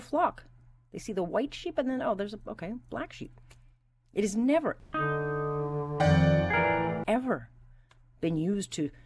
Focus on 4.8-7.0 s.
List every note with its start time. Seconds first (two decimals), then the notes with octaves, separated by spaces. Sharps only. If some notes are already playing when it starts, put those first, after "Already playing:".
4.94 D3 D#4
6.00 F2 D#3 D5 F#5 G5
6.50 A2 E3 G#4 A#4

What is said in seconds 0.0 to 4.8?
flock. They see the white sheep and then, oh, there's a, okay, black sheep. It has never,